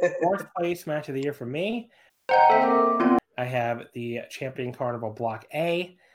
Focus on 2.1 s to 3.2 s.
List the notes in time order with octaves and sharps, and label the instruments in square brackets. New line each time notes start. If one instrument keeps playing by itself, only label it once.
[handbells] C5 F#5 G6 [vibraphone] D#5 G5 A#5
[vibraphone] A#3 C4 [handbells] A4 E5 G5
[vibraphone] A#4 D6
[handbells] B3 C4 F4 [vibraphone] A#4 D5 F#5